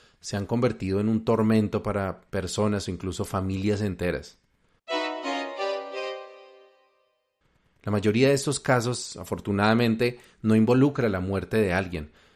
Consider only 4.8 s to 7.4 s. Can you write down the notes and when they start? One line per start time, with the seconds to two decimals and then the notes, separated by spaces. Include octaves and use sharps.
4.88 D#4 F#4 B4 E5
5.23 C#4 F4 A#4 D#5
5.58 G4 B4 D5
5.92 G4 C5 D#5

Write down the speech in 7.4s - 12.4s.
La mayoría de estos casos, afortunadamente, no involucra la muerte de alguien,